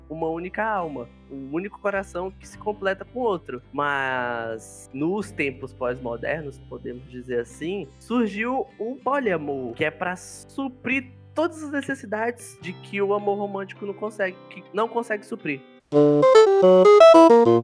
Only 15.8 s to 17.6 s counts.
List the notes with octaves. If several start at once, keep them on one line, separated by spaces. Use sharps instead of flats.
D3
C5
A4
G4
F#3
G#4
E5
E4
A#3
A#2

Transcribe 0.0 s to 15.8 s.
Uma única alma um único coração que se completa com outro. Mas nos tempos pós-modernos, podemos dizer assim, surgiu o poliamor, que é para suprir todas as necessidades de que o amor romântico não consegue, que não consegue suprir.